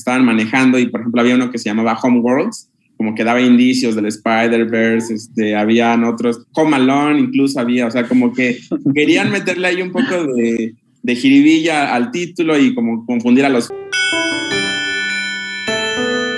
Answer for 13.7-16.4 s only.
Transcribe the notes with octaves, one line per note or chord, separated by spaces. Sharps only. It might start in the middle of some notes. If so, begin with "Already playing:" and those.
Already playing: G4
F#6 C#7 E7 G7
E4
D4
G3 A6 D7 G7
A6 D7 G7
A3 A6 E7 G7
B3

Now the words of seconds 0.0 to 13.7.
estaban manejando y por ejemplo había uno que se llamaba Home Worlds, como que daba indicios del Spider-Verse, este, habían otros, Home Alone incluso había, o sea, como que querían meterle ahí un poco de, de jiribilla al título y como confundir a los